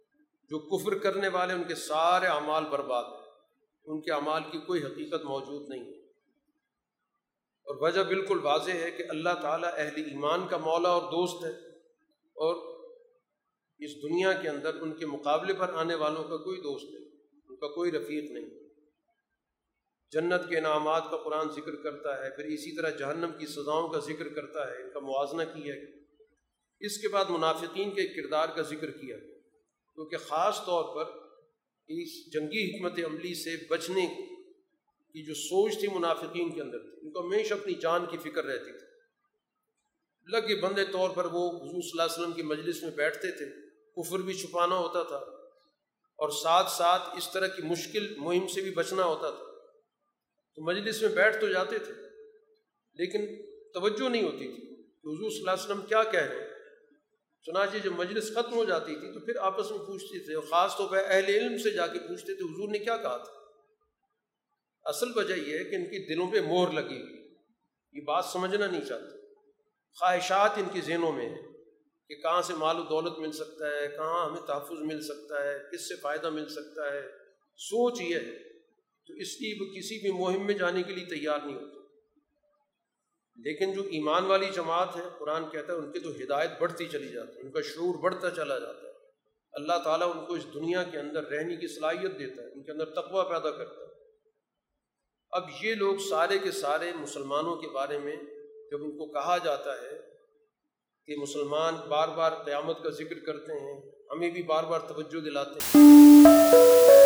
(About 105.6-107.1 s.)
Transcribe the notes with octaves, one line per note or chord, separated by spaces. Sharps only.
D4
E5
B4
C#5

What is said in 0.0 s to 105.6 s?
جو کفر کرنے والے، ان کے سارے اعمال برباد ہیں۔ ان کے اعمال کی کوئی حقیقت موجود نہیں ہے۔ اور وجہ بالکل واضح ہے کہ اللہ تعالیٰ اہل ایمان کا مولا اور دوست ہے اور اس دنیا کے اندر ان کے مقابلے پر آنے والوں کا کوئی دوست نہیں، ان کا کوئی رفیق نہیں۔ جنت کے انعامات کا قرآن ذکر کرتا ہے، پھر اسی طرح جہنم کی سزاؤں کا ذکر کرتا ہے، ان کا موازنہ کیا گیا اس کے بعد منافقین کے کردار کا ذکر کیا گیا کیونکہ خاص طور پر اس جنگی حکمت عملی سے بچنے کی جو سوچ تھی منافقین کے اندر تھی، ان کو ہمیشہ اپنی جان کی فکر رہتی تھی۔ لگے بندے طور پر وہ حضور صلی اللہ علیہ وسلم کی مجلس میں بیٹھتے تھے، کفر بھی چھپانا ہوتا تھا اور ساتھ ساتھ اس طرح کی مشکل مہم سے بھی بچنا ہوتا تھا۔ تو مجلس میں بیٹھ تو جاتے تھے، لیکن توجہ نہیں ہوتی تھی۔ کہ حضور صلی اللہ علیہ وسلم کیا کہہ رہے ہیں؟ چنانچہ جب مجلس ختم ہو جاتی تھی تو پھر آپس میں پوچھتے تھے اور خاص طور پہ اہل علم سے جا کے پوچھتے تھے، حضور نے کیا کہا تھا؟ اصل وجہ یہ ہے کہ ان کی دلوں پہ مور لگی ہوئی یہ بات سمجھنا نہیں چاہتے۔ خواہشات ان کی ذہنوں میں ہیں کہ کہاں سے مال و دولت مل سکتا ہے، کہاں ہمیں تحفظ مل سکتا ہے، کس سے فائدہ مل سکتا ہے۔ سوچ یہ ہے۔ تو اس لیے وہ کسی بھی مہم میں جانے کے لیے تیار نہیں ہوتے۔ لیکن جو ایمان والی جماعت ہے، قرآن کہتا ہے ان کی تو ہدایت بڑھتی چلی جاتی ہے، ان کا شعور بڑھتا چلا جاتا ہے۔ اللہ تعالیٰ ان کو اس دنیا کے اندر رہنے کی صلاحیت دیتا ہے، ان کے اندر تقوی پیدا کرتا ہے۔ اب یہ لوگ سارے کے سارے مسلمانوں کے بارے میں جب ان کو کہا جاتا ہے کہ مسلمان بار بار قیامت کا ذکر کرتے ہیں، ہمیں بھی بار بار توجہ دلاتے